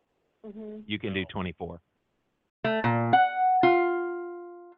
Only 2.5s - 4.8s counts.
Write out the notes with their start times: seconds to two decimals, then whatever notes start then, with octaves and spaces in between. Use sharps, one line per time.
2.64 A3
2.84 A#2
3.13 F#5
3.63 F4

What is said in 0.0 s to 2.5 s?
Mhm. You can do 24.